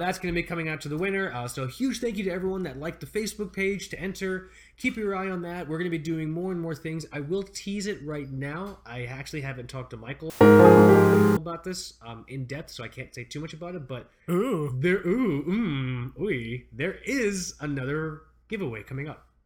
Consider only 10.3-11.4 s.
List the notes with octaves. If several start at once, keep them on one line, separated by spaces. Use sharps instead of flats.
G#2 A#4
F3
G#4
G#2
G4
G#3
G#3